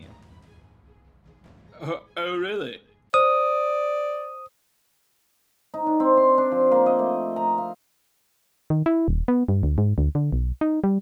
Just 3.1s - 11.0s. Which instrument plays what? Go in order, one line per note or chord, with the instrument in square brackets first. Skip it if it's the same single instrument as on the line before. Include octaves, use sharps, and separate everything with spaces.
[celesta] C5 [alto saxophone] D5 [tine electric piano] D#6
[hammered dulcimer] D#4
D4
C4
C6
D4
F3
A#3
D#5
A3
A#5
F5
[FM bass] D#3
E4
D#1
B3
G2
D2
G#2
D2
D3
B1
D#4
G3